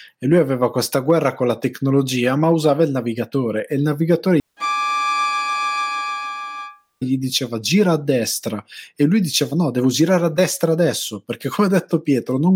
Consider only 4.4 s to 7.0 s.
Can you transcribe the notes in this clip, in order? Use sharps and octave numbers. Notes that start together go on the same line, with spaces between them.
G#5 D6